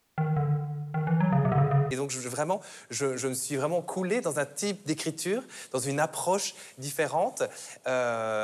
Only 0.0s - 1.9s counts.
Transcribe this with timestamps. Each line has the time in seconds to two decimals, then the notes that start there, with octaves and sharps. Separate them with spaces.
0.18 D#3
0.37 D3
0.94 D#3
1.07 E3
1.20 F#3
1.32 C#3
1.45 C3
1.52 D3
1.58 C#3
1.71 C#3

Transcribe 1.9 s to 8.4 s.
Et donc je, vraiment, je, je me suis vraiment coulé dans un type d'écriture, dans une approche différente.